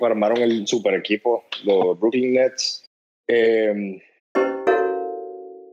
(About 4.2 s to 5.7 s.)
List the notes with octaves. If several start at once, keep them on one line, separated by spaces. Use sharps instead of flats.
C#4 E4 G4 B4 C5 D#5
E4 F#4 A4 A#4 C#5 F5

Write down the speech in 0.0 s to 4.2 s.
armaron el super equipo, los Brooklyn Nets, eh,